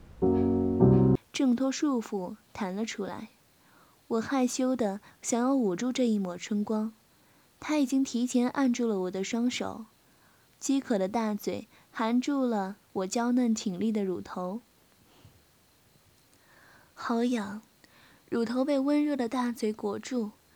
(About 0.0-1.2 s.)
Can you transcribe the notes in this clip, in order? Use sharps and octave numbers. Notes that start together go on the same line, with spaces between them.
F#2 F#3 A#3
C2 C3 F#3 C4 G4